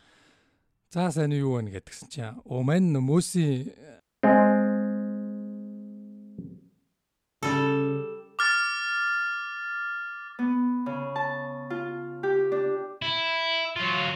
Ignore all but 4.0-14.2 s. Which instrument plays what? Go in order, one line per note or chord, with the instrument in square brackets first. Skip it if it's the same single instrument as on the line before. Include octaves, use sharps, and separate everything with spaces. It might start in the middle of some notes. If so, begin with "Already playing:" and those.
[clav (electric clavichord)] G#3 C4
[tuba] C#3 [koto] G3 A4
[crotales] D6 F6 A6
[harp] B3
C#3
A5
F4
G4
D4
[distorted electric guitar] E4
F#3 F4